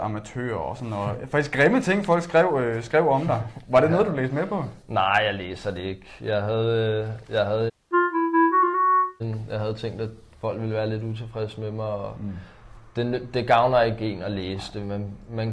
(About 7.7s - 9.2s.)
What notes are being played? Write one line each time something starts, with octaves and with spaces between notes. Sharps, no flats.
F4
E4
E4
F#4
F4
F#4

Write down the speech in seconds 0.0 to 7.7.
amatør og sådan og Faktisk grimme ting, folk skrev, øh, skrev om dig. Var det ja. noget, du læste med på? Nej, jeg læser det ikke. Jeg havde, øh, jeg havde,